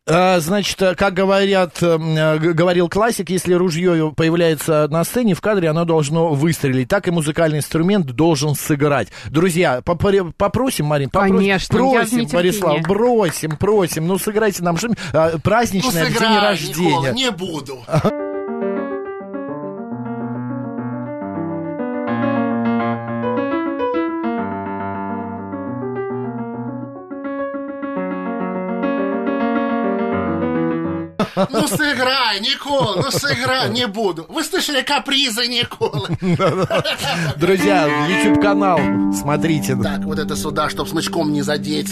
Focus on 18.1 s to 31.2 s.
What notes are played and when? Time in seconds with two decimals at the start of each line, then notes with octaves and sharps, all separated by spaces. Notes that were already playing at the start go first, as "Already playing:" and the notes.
Already playing: D4
18.19 G4
18.33 G4
18.48 A#3
18.61 G3
18.76 C#4
18.90 G4
19.05 G4
19.20 G3
19.34 C#4
19.48 D3
19.62 G3
19.77 A#3
19.91 B2
20.05 A#3
20.20 B2
20.35 B2
20.50 C#4
20.64 A#3
20.78 B2
20.91 D4
21.06 D4
21.21 G2
21.35 E3
21.49 D4
21.64 D4
21.79 B3
21.93 D4
22.07 A#2
22.22 C#4
22.36 A#3
22.50 A#2
22.65 A#3
22.80 A#2
22.93 A#2
23.08 A#2
23.23 B4
23.37 C#4
23.51 E4
23.66 C#4
23.79 B4
23.94 E4
24.08 E4
24.23 A#3
24.38 G2
24.51 G2
24.66 G2
24.80 G2
24.94 G2
25.09 A#3
25.23 G2
25.38 G2
25.52 C#4
25.67 B2
25.82 G4
25.96 G4
26.10 B2
26.24 A#3
26.38 A#3
26.54 B2
26.67 C#4
26.81 C#4
26.95 F#4
27.10 C#4
27.24 C#4
27.39 C#5
27.54 C#4
27.68 C#4
27.82 C#4
27.96 F#3
28.11 C#4
28.25 A#3
28.40 F#3
28.54 F#3
28.68 A#3
28.83 C#4
28.98 G3
29.12 A#3
29.26 C#4
29.40 A#3
29.55 C#4
29.69 A#3
29.83 G3
29.99 A#3
30.12 F#2
30.26 E3
30.42 B3
30.55 E3
30.71 E3
30.84 F#2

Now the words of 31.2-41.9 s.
Ну, сыграй, Никола, ну, сыграй, не буду. Вы слышали капризы Николы? Друзья, YouTube канал, смотрите. Так, вот это сюда, чтоб смычком не задеть.